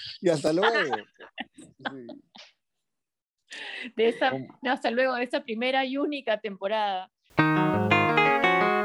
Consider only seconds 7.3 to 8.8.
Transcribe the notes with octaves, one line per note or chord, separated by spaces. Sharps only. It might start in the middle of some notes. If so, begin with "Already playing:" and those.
D#3 D#4
F#3
G#2
D#3 F4
A#3
G#4
C#4
F3 F#4
G#3